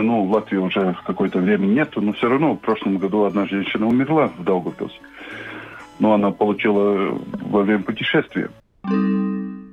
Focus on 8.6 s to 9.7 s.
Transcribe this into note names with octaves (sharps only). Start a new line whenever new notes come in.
G3 C4 D#4 A4